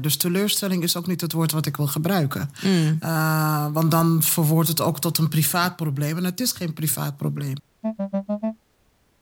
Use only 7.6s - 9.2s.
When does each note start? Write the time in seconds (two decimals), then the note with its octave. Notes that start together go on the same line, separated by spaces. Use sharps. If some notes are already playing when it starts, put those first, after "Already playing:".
7.84 A3
7.99 G3
8.13 G3
8.29 G#3
8.43 A3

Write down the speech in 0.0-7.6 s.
Dus teleurstelling is ook niet het woord wat ik wil gebruiken. Mm. Eh, want dan verwoordt het ook tot een privaat probleem. En het is geen privaat probleem.